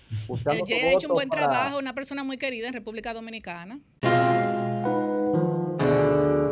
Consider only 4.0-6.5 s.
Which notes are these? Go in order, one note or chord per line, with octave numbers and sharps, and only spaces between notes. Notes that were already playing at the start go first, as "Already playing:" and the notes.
B2 G#3 C4 F4
D#4 B4 F#5
D#3 F3
D2 B2 D3 G#4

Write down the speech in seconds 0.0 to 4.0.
Buscando el ha hecho un buen trabajo, una persona muy querida en República Dominicana.